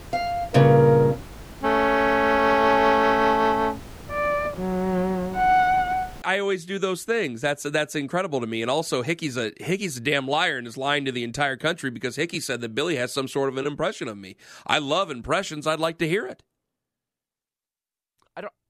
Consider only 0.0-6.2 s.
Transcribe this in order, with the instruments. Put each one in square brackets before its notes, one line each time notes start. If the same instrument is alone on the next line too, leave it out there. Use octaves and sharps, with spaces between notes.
[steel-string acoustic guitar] F5
[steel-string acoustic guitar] G2 A#2 C#3 [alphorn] A#4
[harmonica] A3 C#4
[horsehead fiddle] D5
F#3
F#5